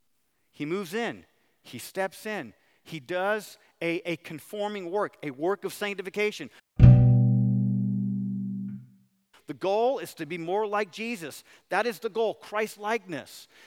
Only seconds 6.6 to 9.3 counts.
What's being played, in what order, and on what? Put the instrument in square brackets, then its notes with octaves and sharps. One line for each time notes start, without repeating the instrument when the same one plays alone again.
[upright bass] B2 G3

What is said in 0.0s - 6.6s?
he moves in, he steps in, he does a, a, conforming work, a work of sanctification.